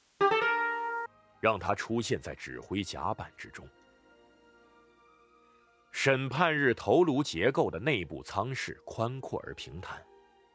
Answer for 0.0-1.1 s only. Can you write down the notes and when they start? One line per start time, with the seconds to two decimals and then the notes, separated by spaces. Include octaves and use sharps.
0.21 G4
0.31 A4
0.41 A#4